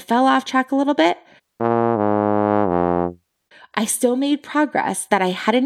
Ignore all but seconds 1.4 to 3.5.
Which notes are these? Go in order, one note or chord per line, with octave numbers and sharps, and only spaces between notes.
A#2
G#2
F2